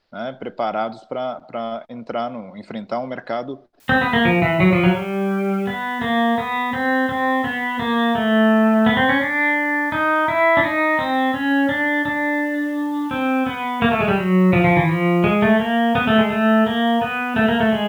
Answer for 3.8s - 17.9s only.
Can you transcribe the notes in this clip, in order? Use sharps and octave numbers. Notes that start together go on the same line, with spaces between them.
C4
B3
A#3
F3
E3
F#3
F3
F#3
G3
B3
A#3
B3
C4
C4
B3
A#3
A3
B3
C4
C#4
D4
D#4
E4
D4
D#4
C4
C#4
D4
D4
C4
B3
A#3
A3
G#3
G3
F#3
F3
F3
E3
F3
G#3
A3
A#3
B3
A3
G#3
A3
A#3
B3
A3
A#3
A3
G#3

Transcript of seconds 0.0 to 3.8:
né, preparados para entrar no, enfrentar um mercado